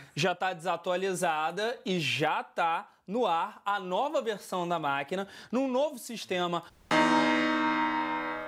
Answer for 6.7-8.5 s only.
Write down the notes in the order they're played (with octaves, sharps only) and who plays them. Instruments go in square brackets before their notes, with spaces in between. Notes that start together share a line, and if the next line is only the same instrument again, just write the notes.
[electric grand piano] E2 D#4